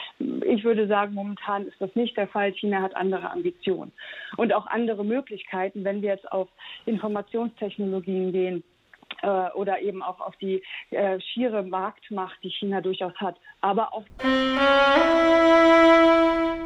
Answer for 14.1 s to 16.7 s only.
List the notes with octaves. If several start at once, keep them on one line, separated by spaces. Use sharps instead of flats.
C4
C#4
E4